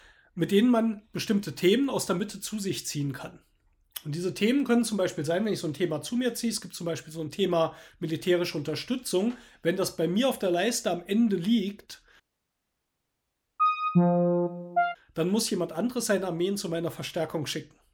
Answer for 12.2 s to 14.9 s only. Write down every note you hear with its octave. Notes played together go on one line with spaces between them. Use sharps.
D#6
F3
F5